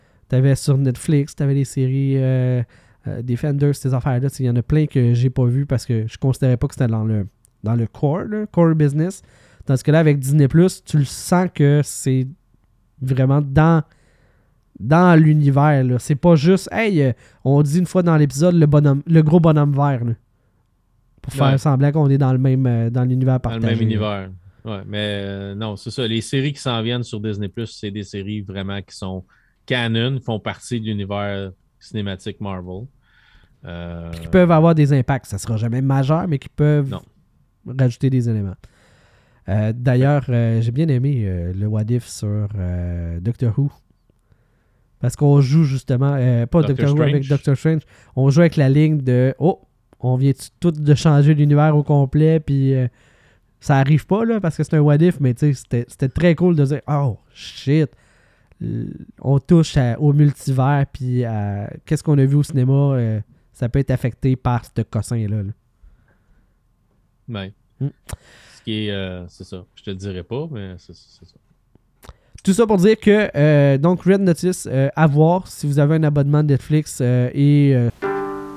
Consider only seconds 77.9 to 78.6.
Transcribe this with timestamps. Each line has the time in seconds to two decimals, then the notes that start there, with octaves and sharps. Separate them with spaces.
78.02 D3 G3 D4 G4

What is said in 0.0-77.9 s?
t'avais sur Netflix, t'avais les séries euh, euh, Defenders, ces affaires-là. Il y en a plein que j'ai pas vu parce que je considérais pas que c'était dans le, dans le core, le core business. Tandis que là, avec Disney, tu le sens que c'est vraiment dans dans l'univers. C'est pas juste, hey, euh, on dit une fois dans l'épisode le bonhomme, le gros bonhomme vert. Là pour faire semblant qu'on est dans le même euh, dans l'univers partagé. Dans le même univers. Ouais, mais euh, non, c'est ça. Les séries qui s'en viennent sur Disney c'est des séries vraiment qui sont canon, font partie de l'univers cinématique Marvel. Euh, qui peuvent avoir des impacts. Ça sera jamais majeur, mais qui peuvent rajouter des éléments. D'ailleurs, j'ai bien aimé le What If sur Doctor Who. Parce qu'on joue justement, pas Doctor, Who avec Doctor Strange, on joue avec la ligne de Oh, on vient tout de changer l'univers au complet, puis euh, ça arrive pas, là, parce que c'est un what if, mais c'était très cool de dire, oh, shit, on touche au multivers, puis qu'est-ce qu'on a vu au cinéma, euh, ça peut être affecté par ce cossin-là. Oui. Hmm. Ce qui est, euh, c'est ça. Je te le dirai pas, mais c'est ça. Tout ça pour dire que, donc, Red Notice, à voir si vous avez un abonnement de Netflix, et